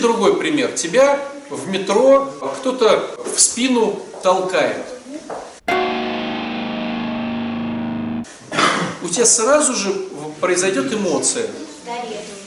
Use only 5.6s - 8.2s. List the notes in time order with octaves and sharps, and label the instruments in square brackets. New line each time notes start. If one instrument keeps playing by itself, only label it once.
[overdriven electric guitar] D#2 G#2 [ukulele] F#4 F5